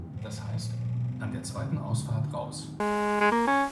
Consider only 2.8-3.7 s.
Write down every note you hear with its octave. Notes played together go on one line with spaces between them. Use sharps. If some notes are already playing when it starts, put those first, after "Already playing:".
Already playing: G#3
G#3
A#3
C#4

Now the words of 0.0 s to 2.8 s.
Das heißt, an der zweiten Ausfahrt raus.